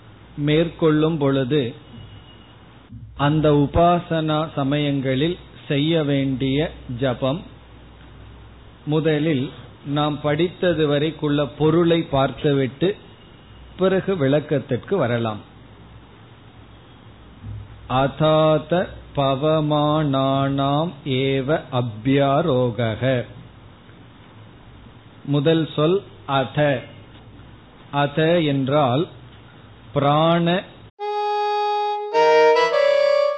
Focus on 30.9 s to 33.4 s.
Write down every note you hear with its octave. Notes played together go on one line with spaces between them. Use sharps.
G#4
D#4 A#4
B4 E5 B5
C#5 D5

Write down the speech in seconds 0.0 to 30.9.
மேற்கொள்ளும் பொழுது அந்த உபாசனா சமயங்களில் செய்ய வேண்டிய ஜபம். முதலில் நாம் படித்தது வரைக்குள்ள பொருளை பார்த்துவிட்டு பிறகு விளக்கத்திற்கு வரலாம். அதாத பவமானானாம் ஏவ அபியாரோக முதல் சொல் அத. அத என்றால் பிராண